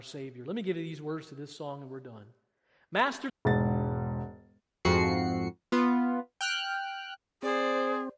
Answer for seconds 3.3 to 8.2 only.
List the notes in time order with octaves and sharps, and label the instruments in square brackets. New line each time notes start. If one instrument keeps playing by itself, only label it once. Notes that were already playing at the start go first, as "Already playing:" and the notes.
[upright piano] E1 G#2 A6
[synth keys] F2 G#2 F#4 C7 C#7
B3 F4
G5 F6 F#6
[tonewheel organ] C4 [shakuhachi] G#4 [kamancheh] C5 D5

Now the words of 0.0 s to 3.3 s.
Savior. Let me give you these words to this song and we're done. Master,